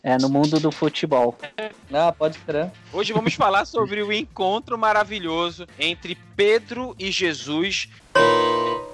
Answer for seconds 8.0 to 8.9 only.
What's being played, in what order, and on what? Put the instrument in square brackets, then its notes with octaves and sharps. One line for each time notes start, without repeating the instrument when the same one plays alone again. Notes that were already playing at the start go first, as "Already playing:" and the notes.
[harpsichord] A#2 E4 [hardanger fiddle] D#4 B4 [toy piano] C#5 [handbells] C6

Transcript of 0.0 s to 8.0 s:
É no mundo do futebol. Ah, pode crer. Hoje vamos falar sobre o encontro maravilhoso entre Pedro e Jesus.